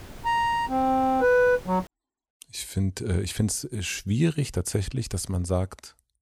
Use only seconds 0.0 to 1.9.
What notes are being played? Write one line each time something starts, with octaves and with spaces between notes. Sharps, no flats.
A#5
C4
B4
F#3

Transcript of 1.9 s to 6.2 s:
ich finde äh, ich finde es schwierig tatsächlich, dass man sagt,